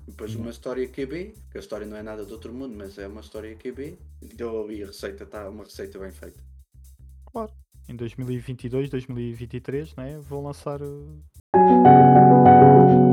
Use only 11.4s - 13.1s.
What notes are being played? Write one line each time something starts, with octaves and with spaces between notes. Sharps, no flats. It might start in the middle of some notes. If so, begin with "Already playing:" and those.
F#3 G#5
B3
C#3 F#5
C#3
F#3 F#5
B3
C#3 F#5
C#3
F#3
B3